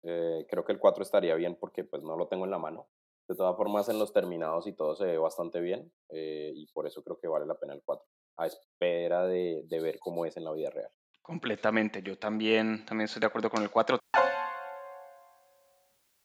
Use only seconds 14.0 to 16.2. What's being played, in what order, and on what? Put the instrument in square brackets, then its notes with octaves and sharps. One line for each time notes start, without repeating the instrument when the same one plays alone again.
[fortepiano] C5 C#5 F5 F#5 G#5 A5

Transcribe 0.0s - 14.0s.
Eh, creo que el 4 estaría bien porque pues no lo tengo en la mano. De todas formas, en los terminados y todo se ve bastante bien y por eso creo que vale la pena el 4, a espera de, de, ver cómo es en la vida real. Completamente, yo también, también estoy de acuerdo con el 4.